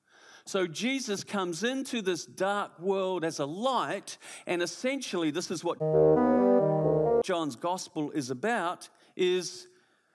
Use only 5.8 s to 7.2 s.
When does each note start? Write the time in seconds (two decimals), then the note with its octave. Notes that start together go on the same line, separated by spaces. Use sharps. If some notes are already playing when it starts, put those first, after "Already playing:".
Already playing: D#3
5.92 D#2
6.15 B3
6.38 G3
6.60 D#3
6.84 D2
7.06 A#3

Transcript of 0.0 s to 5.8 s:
So Jesus comes into this dark world as a light, and essentially this is what